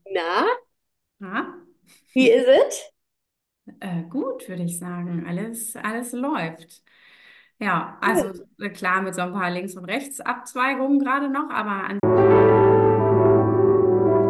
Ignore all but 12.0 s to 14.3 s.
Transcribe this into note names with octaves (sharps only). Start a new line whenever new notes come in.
A2 F#4
G4
G3 A4
A4
G3 A4
A4
G3 G4
E4
A2 F#4
G4
A2 G4
F#4
A2 F#4
F#4
G3
E4